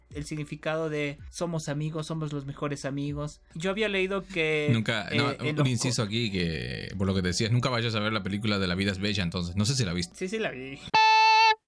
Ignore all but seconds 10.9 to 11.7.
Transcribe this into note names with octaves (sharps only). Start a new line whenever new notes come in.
A4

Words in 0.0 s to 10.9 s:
significado de somos amigos, somos los mejores amigos. Yo había leído que... Nunca, eh, un inciso aquí que, por lo que decías, nunca vayas a ver la película de La vida es bella, entonces, no sé si la viste. Sí, sí, la vi.